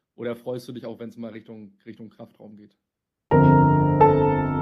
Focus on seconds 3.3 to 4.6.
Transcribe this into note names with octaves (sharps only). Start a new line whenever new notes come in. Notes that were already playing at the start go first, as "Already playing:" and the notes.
G1 F2 D3 A#4 A#5
A4 A5